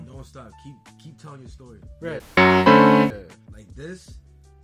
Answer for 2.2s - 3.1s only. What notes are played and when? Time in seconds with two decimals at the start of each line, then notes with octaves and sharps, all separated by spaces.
2.37 F#2 F#3 C#7
2.66 D3 A3 C#4 C5 B5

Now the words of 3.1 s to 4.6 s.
Yeah. Like this,